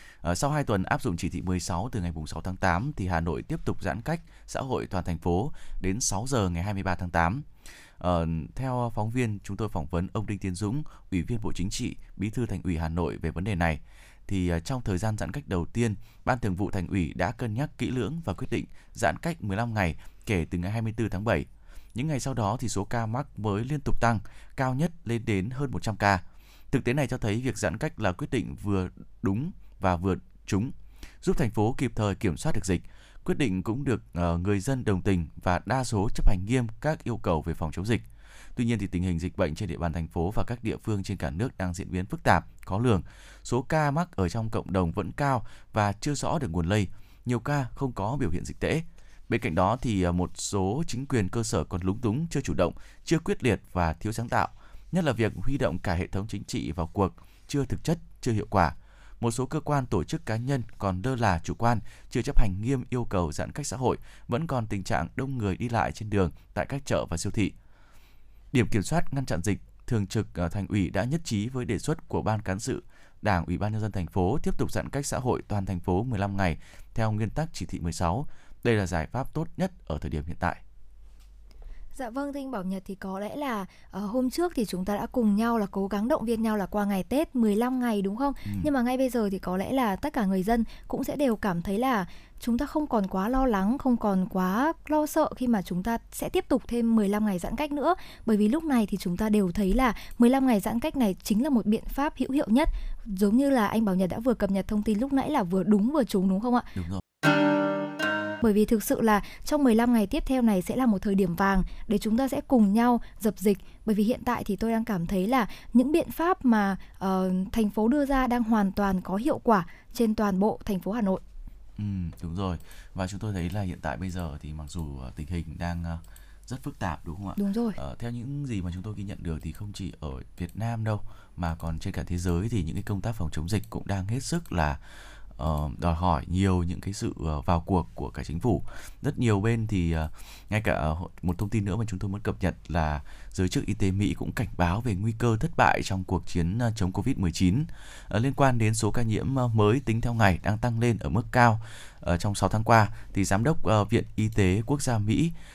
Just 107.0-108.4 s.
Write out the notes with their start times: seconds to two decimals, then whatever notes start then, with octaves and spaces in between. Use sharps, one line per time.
107.23 D#3 G3 D4
107.99 G#2 D#4